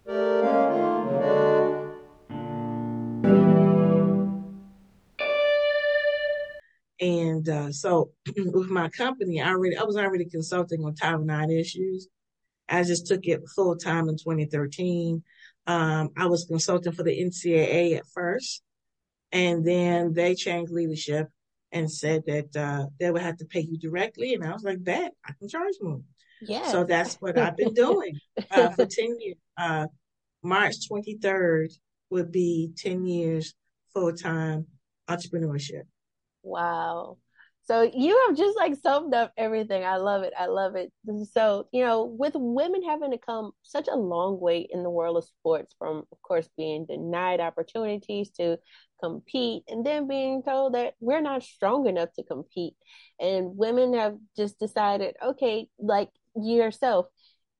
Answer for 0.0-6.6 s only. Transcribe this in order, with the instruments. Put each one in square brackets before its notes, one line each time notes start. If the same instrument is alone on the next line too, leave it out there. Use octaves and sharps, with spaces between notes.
[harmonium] A3 G4 A#4 D5
G#3 A#3 C#4 F5
D#3 A3 A#3 F4
C#3 F#3 A#3
D3 G#3 D4 F#4 D5
[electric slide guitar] A#2 D3 D4
[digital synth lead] E3 [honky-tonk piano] G3
[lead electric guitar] D5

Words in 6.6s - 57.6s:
And uh, so with my company, I already I was already consulting on Title IX issues. I just took it full time in 2013. Um, I was consulting for the NCAA at first, and then they changed leadership and said that uh, they would have to pay you directly. And I was like, "Bet I can charge more." Yeah. So that's what I've been doing uh, for 10 years. Uh, March 23rd would be 10 years full time entrepreneurship. Wow. So you have just like summed up everything. I love it. I love it. So, you know, with women having to come such a long way in the world of sports, from of course being denied opportunities to compete, and then being told that we're not strong enough to compete. And women have just decided, okay, like yourself,